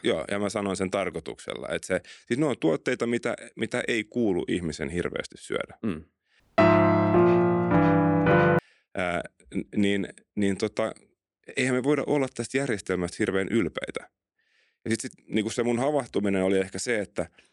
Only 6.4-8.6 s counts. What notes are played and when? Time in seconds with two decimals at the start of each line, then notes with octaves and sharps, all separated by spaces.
6.58 G#2 F3 E5
7.14 A#2 F3
7.71 G2 E3
8.26 G2 D3 F3 B4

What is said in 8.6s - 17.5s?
Ää, niin niin tota, eihän me voida olla tästä järjestelmästä hirveän ylpeitä. Ja sitten sit, niin se mun havahtuminen oli ehkä se, että–